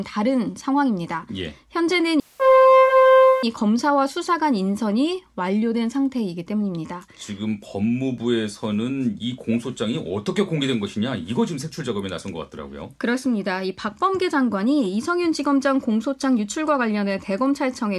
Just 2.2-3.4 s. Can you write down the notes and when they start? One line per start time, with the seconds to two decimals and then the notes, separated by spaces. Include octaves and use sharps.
2.40 C5
2.88 C5